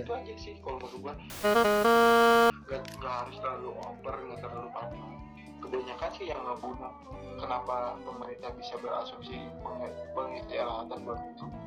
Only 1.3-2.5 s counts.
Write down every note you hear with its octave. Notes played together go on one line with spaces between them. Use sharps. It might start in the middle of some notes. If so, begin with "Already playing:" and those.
G#3
A#3
G#3
A#3